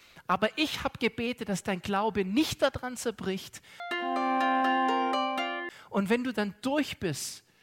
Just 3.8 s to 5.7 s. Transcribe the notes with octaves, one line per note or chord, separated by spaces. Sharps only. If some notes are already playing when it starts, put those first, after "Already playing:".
Already playing: F5
F4
C4
D5
F4
F4
A#4
D5
F4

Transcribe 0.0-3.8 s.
Aber ich habe gebetet, dass dein Glaube nicht daran zerbricht.